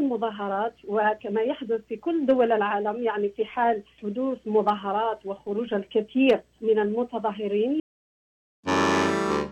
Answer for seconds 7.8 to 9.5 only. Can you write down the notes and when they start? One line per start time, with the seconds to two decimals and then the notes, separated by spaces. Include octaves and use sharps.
8.67 F#2 E3 G3 A3
9.27 D2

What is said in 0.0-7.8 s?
المظاهرات وكما يحدث في كل دول العالم يعني في حال حدوث مظاهرات وخروج الكثير من المتظاهرين